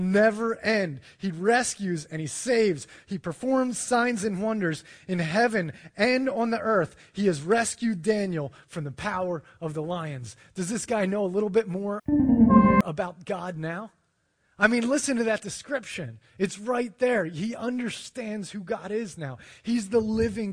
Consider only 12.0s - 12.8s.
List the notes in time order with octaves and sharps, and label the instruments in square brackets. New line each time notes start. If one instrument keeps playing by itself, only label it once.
[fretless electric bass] D4
C4
A#3
A3
[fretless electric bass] G3 [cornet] C5
[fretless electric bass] G3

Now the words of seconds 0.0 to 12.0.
never end. He rescues and he saves. He performs signs and wonders in heaven and on the earth. He has rescued Daniel from the power of the lions. Does this guy know a little bit more